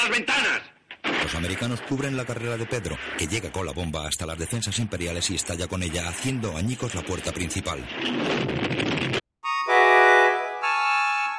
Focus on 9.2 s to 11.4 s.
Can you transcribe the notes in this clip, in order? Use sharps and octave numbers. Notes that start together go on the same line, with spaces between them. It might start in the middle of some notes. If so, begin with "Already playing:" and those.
A#5 C#6 D#6
F#4 G#4 B4 D#5 E5 D6
G#5 A5 C#6 E6 F6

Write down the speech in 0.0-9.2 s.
las ventanas! Los americanos cubren la carrera de Pedro, que llega con la bomba hasta las defensas imperiales y estalla con ella, haciendo añicos la puerta principal.